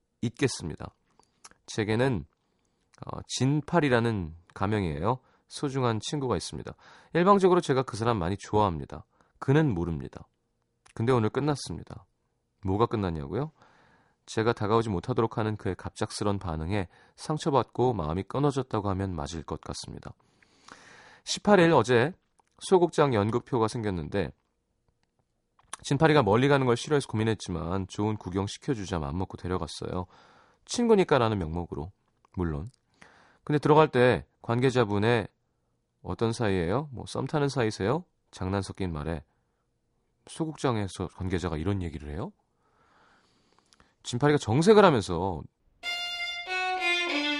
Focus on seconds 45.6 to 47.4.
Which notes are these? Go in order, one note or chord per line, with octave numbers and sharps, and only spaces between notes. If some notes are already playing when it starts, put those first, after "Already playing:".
F5
F#4
F4
D4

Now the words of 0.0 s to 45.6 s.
잊겠습니다. 제게는 어, 진팔이라는 가명이에요. 소중한 친구가 있습니다. 일방적으로 제가 그 사람 많이 좋아합니다. 그는 모릅니다. 근데 오늘 끝났습니다. 뭐가 끝났냐고요? 제가 다가오지 못하도록 하는 그의 갑작스런 반응에 상처받고 마음이 끊어졌다고 하면 맞을 것 같습니다. 18일 어제 소극장 연극표가 생겼는데 진파리가 멀리 가는 걸 싫어해서 고민했지만 좋은 구경 시켜주자 맘먹고 데려갔어요. 친구니까라는 명목으로 물론. 근데 들어갈 때 관계자분의 어떤 사이예요? 뭐 썸 타는 사이세요? 장난 섞인 말에 소극장에서 관계자가 이런 얘기를 해요? 진파리가 정색을 하면서